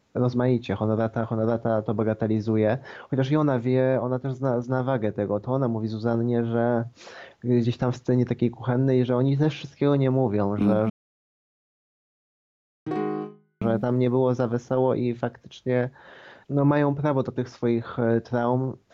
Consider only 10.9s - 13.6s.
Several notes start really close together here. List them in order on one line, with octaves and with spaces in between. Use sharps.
D#3 F#4 G#3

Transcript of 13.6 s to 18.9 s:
że tam nie było za wesoło i faktycznie no, mają prawo do tych swoich e, traum.